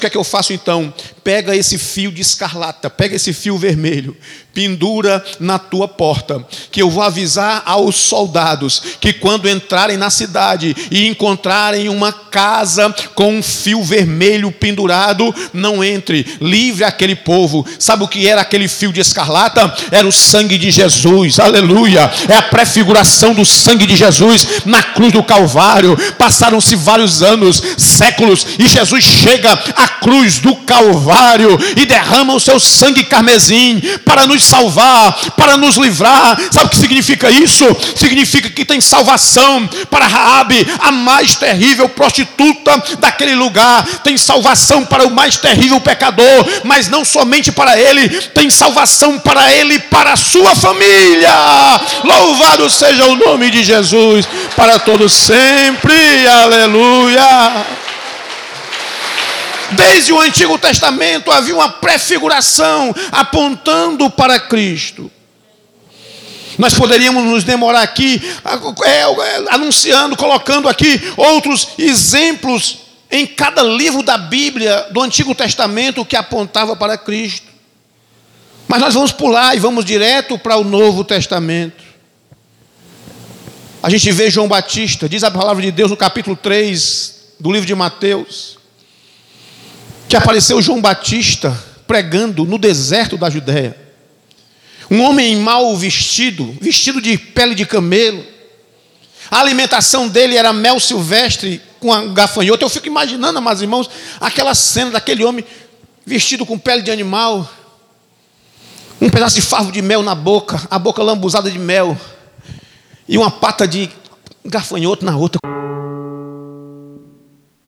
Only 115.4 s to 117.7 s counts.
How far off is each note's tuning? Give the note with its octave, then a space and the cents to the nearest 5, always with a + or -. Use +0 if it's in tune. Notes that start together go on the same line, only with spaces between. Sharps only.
D3 -45 G#4 +0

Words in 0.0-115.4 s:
que é que eu faço então? Pega esse fio de escarlata, pega esse fio vermelho, pendura na tua porta, que eu vou avisar aos soldados que quando entrarem na cidade e encontrarem uma casa com um fio vermelho pendurado, não entre, livre aquele povo. Sabe o que era aquele fio de escarlata? Era o sangue de Jesus, aleluia. É a prefiguração do sangue de Jesus na cruz do Calvário. Passaram-se vários anos, séculos, e Jesus chega à cruz do Calvário e derrama o seu sangue carmesim para nos salvar, para nos livrar. Sabe o que significa isso? Significa que tem salvação para Raabe, a mais terrível prostituta daquele lugar. Tem salvação para o mais terrível pecador, mas não somente para ele, tem salvação para ele e para a sua família. Louvado seja o nome de Jesus para todos sempre. Aleluia. Desde o Antigo Testamento havia uma prefiguração apontando para Cristo. Nós poderíamos nos demorar aqui, é, é, anunciando, colocando aqui outros exemplos em cada livro da Bíblia do Antigo Testamento que apontava para Cristo. Mas nós vamos pular e vamos direto para o Novo Testamento. A gente vê João Batista, diz a palavra de Deus no capítulo 3 do livro de Mateus que apareceu João Batista pregando no deserto da Judéia. Um homem mal vestido, vestido de pele de camelo. A alimentação dele era mel silvestre com gafanhoto. Eu fico imaginando, amados irmãos, aquela cena daquele homem vestido com pele de animal, um pedaço de favo de mel na boca, a boca lambuzada de mel, e uma pata de gafanhoto na outra